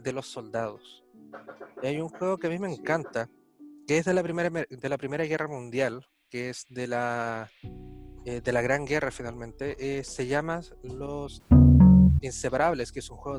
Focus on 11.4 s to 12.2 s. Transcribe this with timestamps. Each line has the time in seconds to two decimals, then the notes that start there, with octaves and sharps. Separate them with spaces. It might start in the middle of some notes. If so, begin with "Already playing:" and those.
11.51 D#2 C#3 B3
11.80 F#3